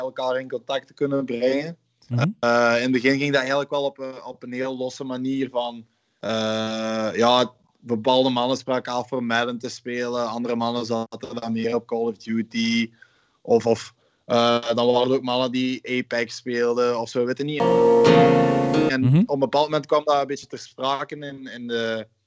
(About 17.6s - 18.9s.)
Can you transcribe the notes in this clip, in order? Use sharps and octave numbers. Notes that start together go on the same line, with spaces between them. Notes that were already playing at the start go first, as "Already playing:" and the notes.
Already playing: C3 F3 A#3 C#4 E4
E2 C#3 F3 A3
D#3